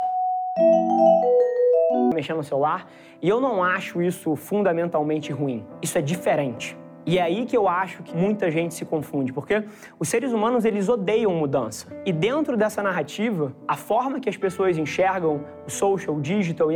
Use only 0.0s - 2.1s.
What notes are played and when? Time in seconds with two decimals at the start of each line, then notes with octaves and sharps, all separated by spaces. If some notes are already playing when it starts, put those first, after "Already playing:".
Already playing: F#5
0.56 F#3 A#3 E4 E5
0.73 F#5
0.90 G5
0.98 E5
1.06 F#5
1.22 B4
1.40 A#4
1.56 B4
1.73 E5
1.90 B3 D4 F#4 F#5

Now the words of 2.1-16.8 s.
mexendo no celular. E eu não acho isso fundamentalmente ruim. Isso é diferente. E é aí que eu acho que muita gente se confunde, porque os seres humanos eles odeiam mudança. E dentro dessa narrativa, a forma que as pessoas enxergam o social, o digital e